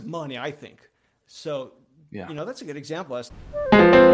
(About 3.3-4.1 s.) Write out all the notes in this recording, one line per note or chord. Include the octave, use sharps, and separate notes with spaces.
D5
C5
G#3
F3 B4
C4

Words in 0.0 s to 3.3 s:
of money, I think. So yeah. you know that's a good example as